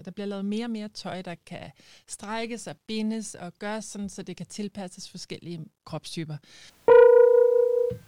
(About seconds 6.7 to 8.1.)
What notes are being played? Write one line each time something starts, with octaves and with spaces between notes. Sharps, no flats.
A#4 B4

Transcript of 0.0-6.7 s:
Der bliver lavet mere og mere tøj, der kan strækkes og bindes og gøres sådan, så det kan tilpasses forskellige kropstyper.